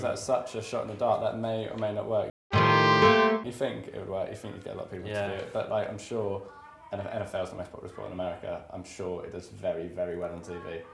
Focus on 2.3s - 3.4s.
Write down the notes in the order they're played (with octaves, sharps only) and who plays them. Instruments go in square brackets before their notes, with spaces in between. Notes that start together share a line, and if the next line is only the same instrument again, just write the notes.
[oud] A2 D#3 F3 [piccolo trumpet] G4 [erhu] C6
[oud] A3 A#3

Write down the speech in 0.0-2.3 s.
that's such a shot in the dark that may or may not work.